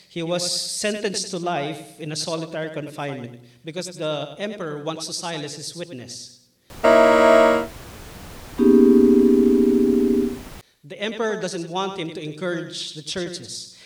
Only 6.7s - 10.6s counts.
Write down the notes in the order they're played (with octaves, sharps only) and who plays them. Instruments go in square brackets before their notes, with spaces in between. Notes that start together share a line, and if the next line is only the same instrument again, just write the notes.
[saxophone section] A#3 D#4 E4 C#5 E5
[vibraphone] A#3 B3 C#4 D#4 G4 G#4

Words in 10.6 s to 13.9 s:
The emperor doesn't want him to encourage the churches.